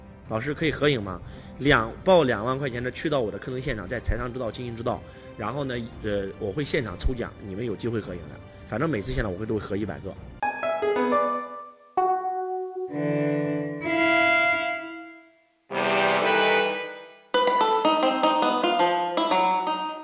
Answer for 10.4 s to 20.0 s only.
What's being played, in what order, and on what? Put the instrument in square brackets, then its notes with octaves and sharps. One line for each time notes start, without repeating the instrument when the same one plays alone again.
[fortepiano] G#5
E5
G#4
B3
D5
[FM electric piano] F#4
[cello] D3 E3
E4 F5
[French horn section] E2 C3 G3
D#3 E3 G3 D#4 A4 B4
[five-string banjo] B4
B5
A4
D#4
C4
D#4
B3
F4
F3
E4
F#3
D#4